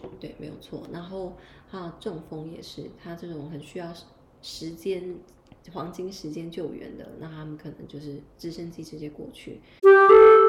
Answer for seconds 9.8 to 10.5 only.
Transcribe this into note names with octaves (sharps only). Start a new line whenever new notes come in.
G4
A4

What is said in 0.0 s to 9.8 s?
嗯，对，没有错。然后他中风也是，他这种很需要时间、黄金时间救援的，那他们可能就是直升机直接过去，